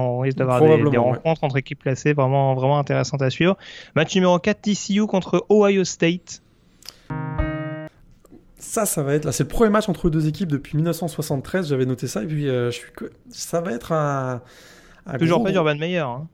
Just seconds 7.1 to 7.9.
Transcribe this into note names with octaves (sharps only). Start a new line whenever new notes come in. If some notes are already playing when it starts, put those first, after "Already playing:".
Already playing: C3 D#3
C#3 D#4